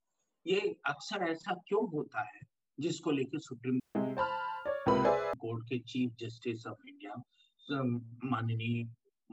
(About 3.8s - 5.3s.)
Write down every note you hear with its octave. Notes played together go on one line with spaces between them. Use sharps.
C3 G#3
C5 A5 B5 F6
C#5 D5
C#2 C3 A#3 F4 B4 B5
G#4 B4 C5 D5 E5